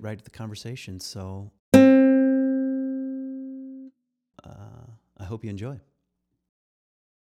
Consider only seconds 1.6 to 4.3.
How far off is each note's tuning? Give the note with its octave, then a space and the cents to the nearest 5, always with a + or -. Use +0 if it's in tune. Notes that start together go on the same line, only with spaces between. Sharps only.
C4 +25